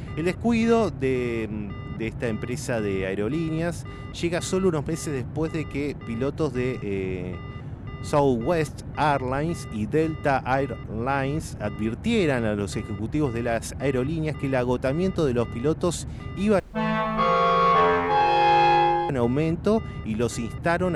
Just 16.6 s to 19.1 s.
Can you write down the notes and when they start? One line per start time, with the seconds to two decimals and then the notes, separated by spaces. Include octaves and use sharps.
16.74 E3 A3
17.17 D#3 F3 G4 G#4 F5 C#6
17.73 F2
18.09 C3 D#3 F4 C5 G#5